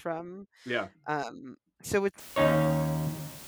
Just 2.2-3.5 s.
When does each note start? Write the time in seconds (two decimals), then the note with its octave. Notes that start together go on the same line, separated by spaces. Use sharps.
2.36 D#2 C#4 D#4 C#5